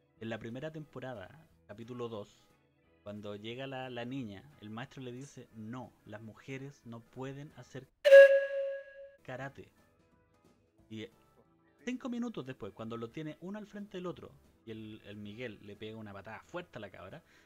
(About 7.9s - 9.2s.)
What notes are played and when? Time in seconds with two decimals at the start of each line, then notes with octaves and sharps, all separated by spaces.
8.05 D5
8.10 C#5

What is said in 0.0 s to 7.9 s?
En la primera temporada, capítulo 2, cuando llega la, la niña, el maestro le dice, no, las mujeres no pueden hacer